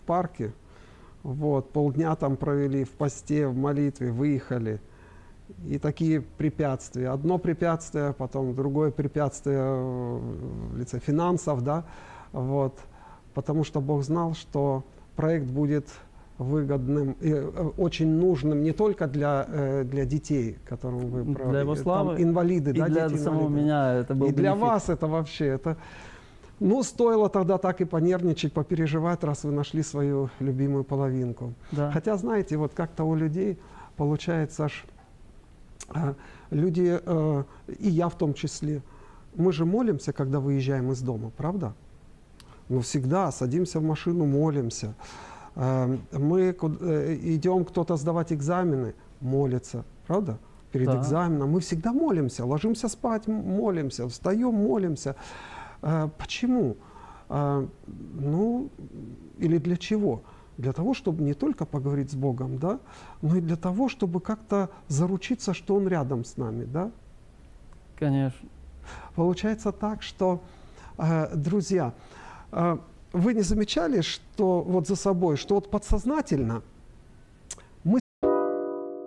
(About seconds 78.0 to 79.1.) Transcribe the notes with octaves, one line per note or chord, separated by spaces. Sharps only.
D4 F4 G4 B4 D#5